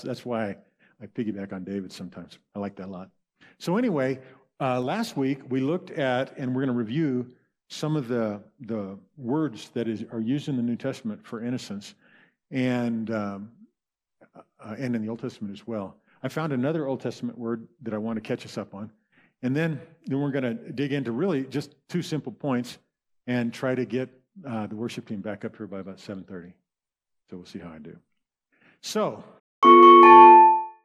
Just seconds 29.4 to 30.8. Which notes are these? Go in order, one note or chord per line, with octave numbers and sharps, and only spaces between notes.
B3 F4 A4 C#6
C#6
A5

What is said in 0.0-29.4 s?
That's why I, piggyback on David sometimes. I like that a lot. So anyway, uh, last week we looked at, and we're going to review some of the the words that is, are used in the New Testament for innocence, and um, uh, and in the Old Testament as well. I found another Old Testament word that I want to catch us up on. And then, then we're going to dig into really just two simple points and try to get uh, the worship team back up here by about 7.30. So we'll see how I do. So